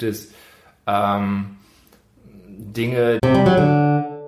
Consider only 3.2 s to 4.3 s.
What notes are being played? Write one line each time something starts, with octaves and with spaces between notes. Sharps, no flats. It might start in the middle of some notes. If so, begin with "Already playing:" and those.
C3
G3
F#3
D3